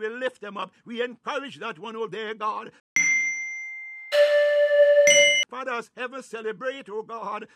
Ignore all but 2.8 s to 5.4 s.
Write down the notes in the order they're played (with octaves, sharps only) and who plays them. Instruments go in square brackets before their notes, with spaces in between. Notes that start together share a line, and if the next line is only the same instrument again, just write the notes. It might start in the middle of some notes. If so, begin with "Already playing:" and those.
[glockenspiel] C7
[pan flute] D5
[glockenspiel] C7 F#7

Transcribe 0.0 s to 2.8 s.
We lift them up. We encourage that one, oh there, God.